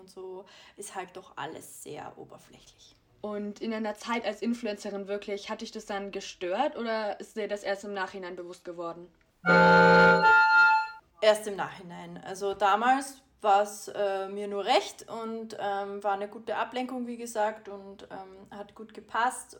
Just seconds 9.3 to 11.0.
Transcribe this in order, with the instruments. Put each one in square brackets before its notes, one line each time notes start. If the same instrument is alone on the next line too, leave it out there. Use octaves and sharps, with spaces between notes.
[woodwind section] D#2 F3 F#5 F6
A5 F6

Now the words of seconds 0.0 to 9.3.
und so ist halt doch alles sehr oberflächlich. Und in einer Zeit als Influencerin wirklich, hat dich das dann gestört oder ist dir das erst im Nachhinein bewusst geworden?